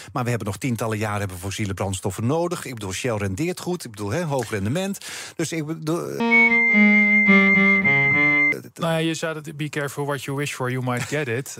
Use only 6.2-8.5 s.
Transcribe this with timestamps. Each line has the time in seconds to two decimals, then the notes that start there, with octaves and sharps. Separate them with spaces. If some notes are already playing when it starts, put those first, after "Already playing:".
Already playing: A#3
6.31 C#7
6.50 C7
6.69 G#3
7.26 G3
7.55 G3
7.84 C#3 C7
8.13 D3